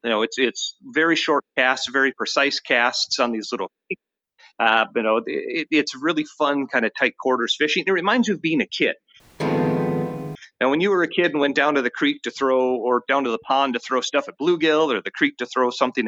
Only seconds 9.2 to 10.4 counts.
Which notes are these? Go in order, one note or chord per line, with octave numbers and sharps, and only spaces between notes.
D#3 F3 G#3 A3 B3 C4